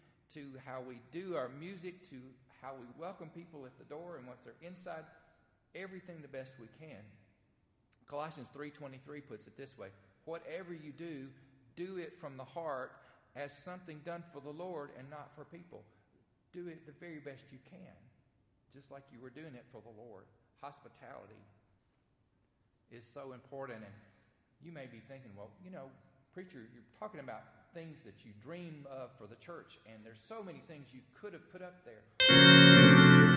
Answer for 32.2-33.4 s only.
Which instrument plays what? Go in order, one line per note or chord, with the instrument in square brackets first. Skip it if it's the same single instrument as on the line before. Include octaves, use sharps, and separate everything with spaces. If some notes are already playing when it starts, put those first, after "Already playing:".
Already playing: [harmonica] C5
[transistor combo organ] C#3 F3 A#3 C#4 F#4
C3 F3 A3 D4 F#4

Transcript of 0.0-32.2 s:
to how we do our music to how we welcome people at the door and once they're inside, everything the best we can. Colossians 3:23 puts it this way: Whatever you do, do it from the heart as something done for the Lord and not for people. Do it the very best you can just like you were doing it for the Lord. Hospitality is so important. And you may be thinking, well, you know, preacher, you're talking about things that you dream of for the church, and there's so many things you could have put up there.